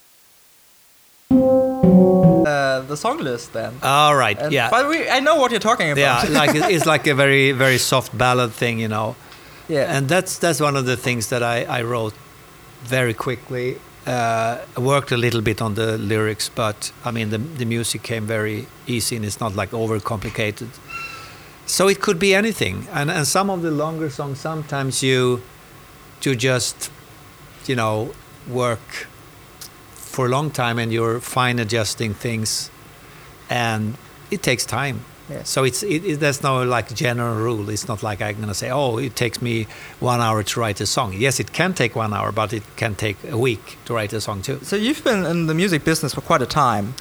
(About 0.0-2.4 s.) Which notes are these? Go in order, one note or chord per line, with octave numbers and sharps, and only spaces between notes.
C4
F#3
E3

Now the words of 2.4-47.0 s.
uh, the song list then. All right. And- yeah. But we, I know what you're talking about. yeah, like it- it's like a very very soft ballad thing, you know. yeah. And that's that's one of the things that I, I wrote very quickly. Uh, worked a little bit on the lyrics, but I mean the the music came very easy and it's not like overcomplicated. So it could be anything. And and some of the longer songs, sometimes you you just you know work for a long time and you're fine adjusting things, and it takes time. Yeah. So it's it, it, there's no like general rule. It's not like I'm gonna say, oh, it takes me one hour to write a song. Yes, it can take one hour, but it can take a week to write a song too. so you've been in the music business for quite a time.